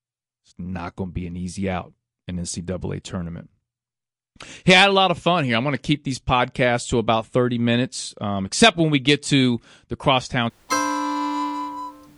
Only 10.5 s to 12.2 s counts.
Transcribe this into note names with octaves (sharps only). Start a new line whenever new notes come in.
D4 C5 E5 B5 C6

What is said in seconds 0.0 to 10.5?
It's not going to be an easy out in NCAA tournament. Hey, I had a lot of fun here. I'm going to keep these podcasts to about 30 minutes, um, except when we get to the Crosstown